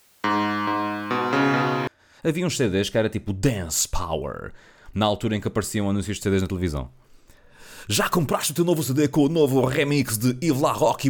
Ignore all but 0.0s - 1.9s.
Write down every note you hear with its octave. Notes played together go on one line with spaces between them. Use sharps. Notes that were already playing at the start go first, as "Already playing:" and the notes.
G#2
G#2
B2
C#3
B2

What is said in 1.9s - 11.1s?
Havia uns CDs que era tipo Dance Power, na altura em que apareciam anúncios de CDs na televisão. Já compraste o teu novo CD com o novo remix de Yves La Rock e